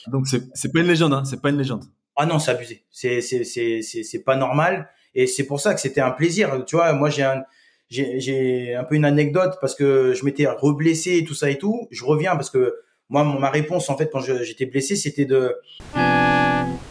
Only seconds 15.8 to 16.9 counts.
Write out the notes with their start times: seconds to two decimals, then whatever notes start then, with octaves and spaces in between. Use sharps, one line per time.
15.96 C3 F3 B3 D4 G#5